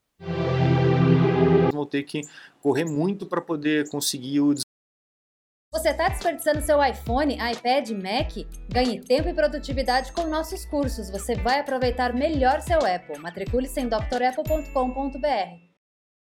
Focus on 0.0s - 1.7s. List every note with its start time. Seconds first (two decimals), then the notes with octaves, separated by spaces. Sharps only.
0.18 F2 C3 E3 G4
1.00 G#4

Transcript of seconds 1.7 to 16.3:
vão ter que correr muito para poder conseguir o você está desperdiçando seu iPhone, iPad, Mac? Ganhe tempo e produtividade com nossos cursos. Você vai aproveitar melhor seu Apple. Matricule-se em drapple.com.br.